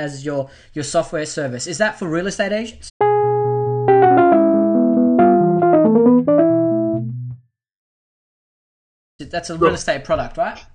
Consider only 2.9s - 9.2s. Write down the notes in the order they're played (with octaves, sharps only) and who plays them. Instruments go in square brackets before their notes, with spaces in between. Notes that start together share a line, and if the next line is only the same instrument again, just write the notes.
[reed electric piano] B2 G#4 G#5
B2
B2
B2
C#4 G4 G5
F#4 F#5
C#4
F4 F5
G#3 E4 E5
G#3
B3
B3
G3 F4 F5
E3
E3 F4 F5
D#4 D#5
A3 B3 A4
A#3 A#4
E3 B3 B4
E3 D4 D5
E4 E5
B2
A3
B2